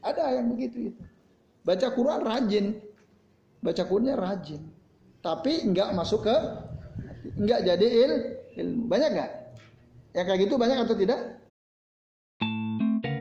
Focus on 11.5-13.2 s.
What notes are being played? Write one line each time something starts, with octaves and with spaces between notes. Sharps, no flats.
A2 A5
A3 C4
D2 C#3 A#4 B4 F5 F#5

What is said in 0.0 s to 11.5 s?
Ada yang begitu itu. Baca Quran rajin. Baca Qurannya rajin. Tapi enggak masuk ke hati. Enggak jadi il, ilmu. Banyak enggak? Yang kayak gitu banyak atau tidak?